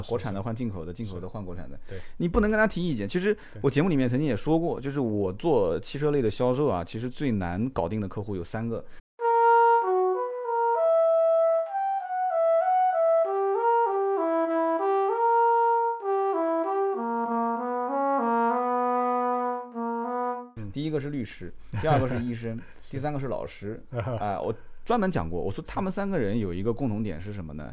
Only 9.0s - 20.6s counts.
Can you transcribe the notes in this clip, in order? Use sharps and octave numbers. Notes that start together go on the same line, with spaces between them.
A#4
F#4
B4
A#4
E5
G5
F#5
E5
F#5
E5
G4
A#4
G4
E4
E4
G4
A#4
G4
E4
G4
A#3
A#3
B3
C#4
A#3
B3
A#3
B3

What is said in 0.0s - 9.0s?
国产的换进口的，进口的换国产的。对，你不能跟他提意见。其实我节目里面曾经也说过，就是我做汽车类的销售啊，其实最难搞定的客户有三个，